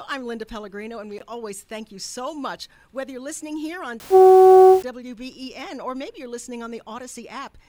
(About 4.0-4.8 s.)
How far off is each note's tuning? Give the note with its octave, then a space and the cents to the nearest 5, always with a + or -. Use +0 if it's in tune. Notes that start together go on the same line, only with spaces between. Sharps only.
F#4 +25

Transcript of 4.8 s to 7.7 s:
WBEN or maybe you're listening on the Audacy app.